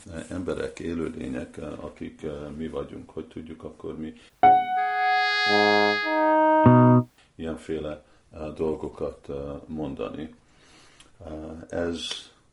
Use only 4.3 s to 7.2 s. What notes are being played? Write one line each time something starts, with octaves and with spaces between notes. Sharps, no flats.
F#5
G#4
G#2
D#4
B2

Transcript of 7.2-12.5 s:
ilyenféle dolgokat mondani. Ez,